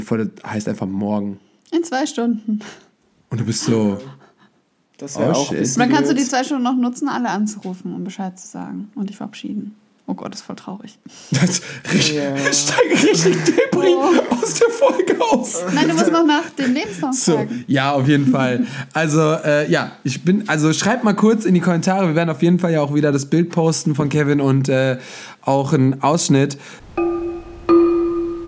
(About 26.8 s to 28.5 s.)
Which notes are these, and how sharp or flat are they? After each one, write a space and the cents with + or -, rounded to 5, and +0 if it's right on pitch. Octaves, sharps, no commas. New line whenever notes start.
F4 -30
F4 -45